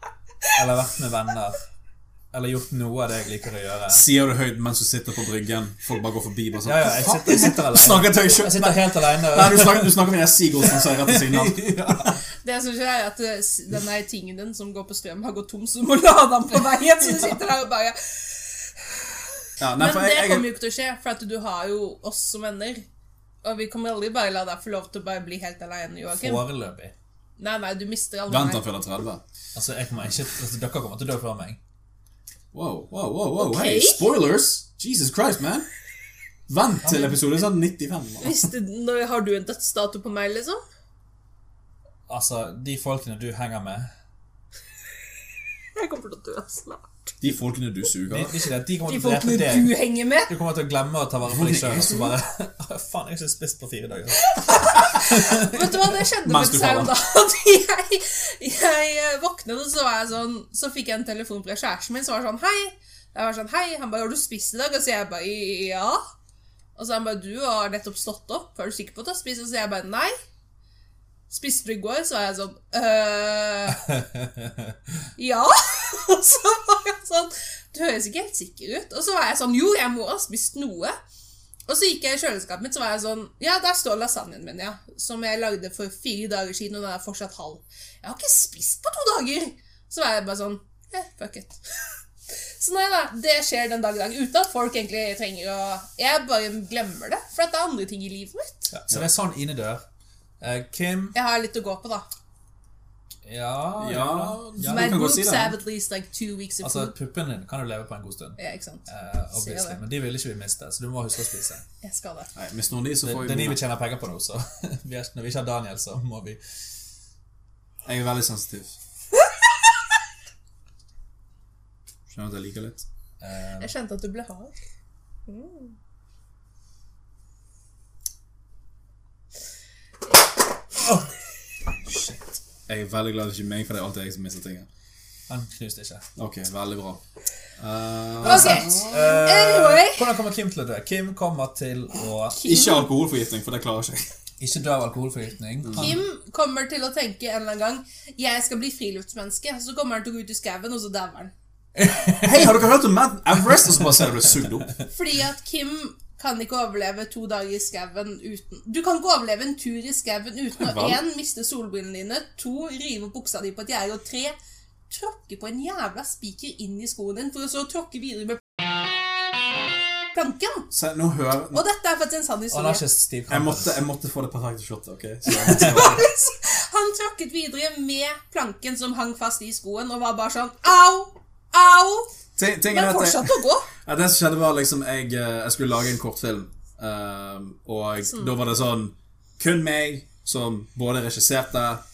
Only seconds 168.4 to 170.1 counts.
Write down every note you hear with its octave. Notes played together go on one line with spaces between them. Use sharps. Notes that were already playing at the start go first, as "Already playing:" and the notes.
F3
F#4
B3
C#3 C5
F4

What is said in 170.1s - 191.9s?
planken. Se, nå hører Og dette er faktisk en sann historie. jeg måtte, jeg måtte få det perfekte shotet, ok? Så Han tråkket videre med planken som hang fast i skoen, og var bare sånn Au! Au! Ting- ting, Men fortsatte å gå. Ja, det som skjedde var liksom Jeg, eh, jeg skulle lage en kortfilm eh, Og da var det sånn kun meg som både regisserte